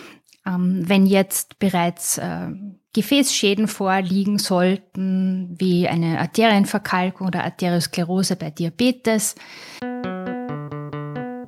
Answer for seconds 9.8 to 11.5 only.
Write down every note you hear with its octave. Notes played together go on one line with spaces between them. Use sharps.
B3
F#3
B3
D3
D3
D3
B3